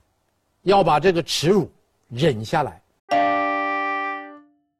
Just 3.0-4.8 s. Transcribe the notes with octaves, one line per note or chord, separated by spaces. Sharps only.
D4 G4 F5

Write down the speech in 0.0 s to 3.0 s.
要把这个耻辱忍下来，